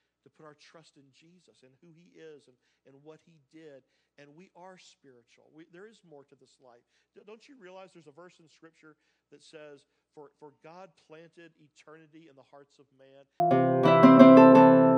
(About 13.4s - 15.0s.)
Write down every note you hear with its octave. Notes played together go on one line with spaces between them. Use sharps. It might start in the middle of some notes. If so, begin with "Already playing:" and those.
Already playing: E3 F4 F5
C3
E3 E4 E5
C4 C5
E3 C4 C5
A4
E3 A4